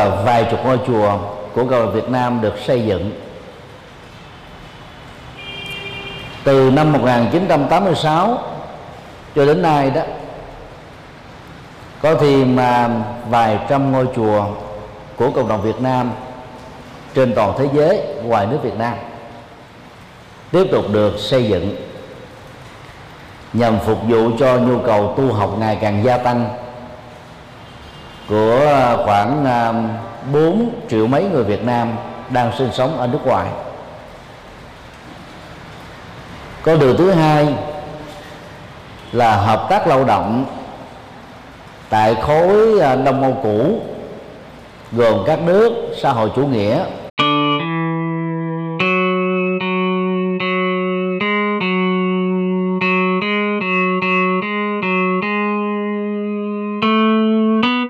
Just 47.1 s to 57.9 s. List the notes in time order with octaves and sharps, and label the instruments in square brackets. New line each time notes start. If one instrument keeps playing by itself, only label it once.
[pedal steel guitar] D3 D4
E3
F#3
F#3
F#3
G#3
F#3
F#3
G#3
F#3
F#3
G#3
F#3
G#3
A3
B3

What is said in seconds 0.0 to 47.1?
vài chục ngôi chùa của cộng đồng Việt Nam được xây dựng. Từ năm 1986 cho đến nay đó, có thì mà vài trăm ngôi chùa của cộng đồng Việt Nam trên toàn thế giới, ngoài nước Việt Nam, tiếp tục được xây dựng nhằm phục vụ cho nhu cầu tu học ngày càng gia tăng của à, khoảng à, 4 triệu mấy người Việt Nam đang sinh sống ở nước ngoài. Con đường thứ hai là hợp tác lao động tại khối à, đông âu cũ, gồm các nước xã hội chủ nghĩa,